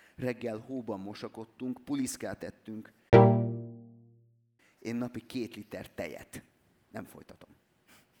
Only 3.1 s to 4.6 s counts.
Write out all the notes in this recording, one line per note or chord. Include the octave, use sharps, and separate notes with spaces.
A#2 G3 A#3 E4 G4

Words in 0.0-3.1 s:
reggel hóban mosakodtunk, puliszkát ettünk,